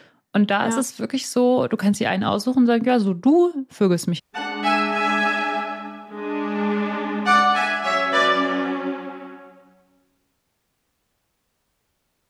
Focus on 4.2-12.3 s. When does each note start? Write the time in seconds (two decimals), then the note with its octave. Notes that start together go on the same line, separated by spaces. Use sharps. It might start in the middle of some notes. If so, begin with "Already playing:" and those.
4.34 G#3 D4 F#5 A5
4.64 E5 G#5
4.93 E5 G#5
6.09 G#3 D4
7.26 D5 F#5
7.55 E5 G#5
7.84 F#3 C#4 C#5 E5
8.13 B4 D5